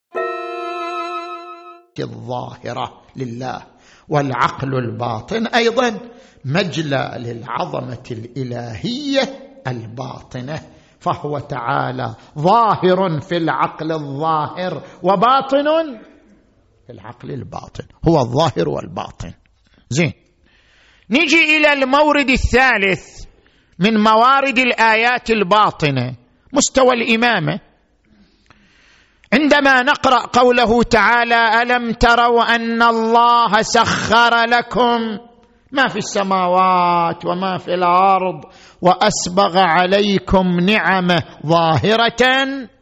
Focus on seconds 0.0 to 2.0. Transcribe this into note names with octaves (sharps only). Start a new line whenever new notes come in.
F4 F#4 A#4 E5 E6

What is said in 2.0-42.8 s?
الظاهرة لله والعقل الباطن أيضا مجلى للعظمة الإلهية الباطنة فهو تعالى ظاهر في العقل الظاهر وباطن. العقل الباطن. هو الظاهر والباطن. زين. نجي إلى المورد الثالث من موارد الآيات الباطنة. مستوى الإمامة. عندما نقرأ قوله تعالى ألم تروا أن الله سخر لكم ما في السماوات وما في الأرض وأسبغ عليكم نعمة ظاهرة